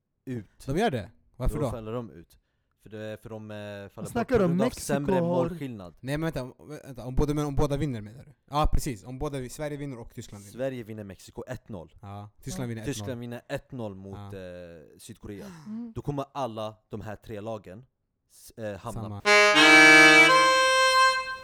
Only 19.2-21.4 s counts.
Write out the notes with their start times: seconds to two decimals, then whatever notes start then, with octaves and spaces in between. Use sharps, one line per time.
19.27 G#3
19.55 D#3 E4
20.29 C5